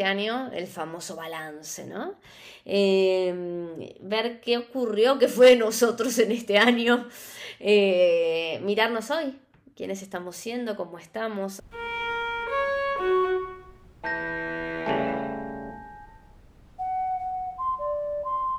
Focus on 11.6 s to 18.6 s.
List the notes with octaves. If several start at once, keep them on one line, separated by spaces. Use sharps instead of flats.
A#4
C#5
F#4
E3 A5 G6 A#6
C#3 G3 A3 G#5
F#5
F#5
C6
D5
C6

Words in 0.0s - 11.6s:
año, el famoso balance, ¿no? Eh, ver qué ocurrió, qué fue de nosotros en este año, eh, mirarnos hoy, quiénes estamos siendo, cómo estamos.